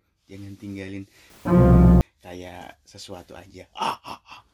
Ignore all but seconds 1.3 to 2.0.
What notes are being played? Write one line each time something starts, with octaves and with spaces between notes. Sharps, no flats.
C2 B2 F3